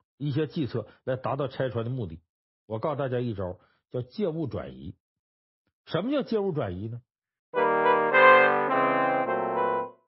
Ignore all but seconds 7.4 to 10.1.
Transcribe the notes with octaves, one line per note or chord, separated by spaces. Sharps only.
D#3 G3 A#3 B4
B4
D3 G3 B3 C5
C#3 E3 G#3 C4
A#2 F#3 A3 C4 C5
B4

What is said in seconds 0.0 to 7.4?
一些计策来达到拆穿的目的。我告诉大家一招，叫借物转移。什么叫借物转移呢？